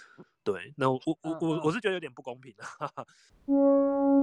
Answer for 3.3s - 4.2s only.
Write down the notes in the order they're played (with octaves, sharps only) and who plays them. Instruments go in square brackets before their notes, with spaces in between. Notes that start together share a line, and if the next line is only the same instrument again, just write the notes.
[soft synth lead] C#4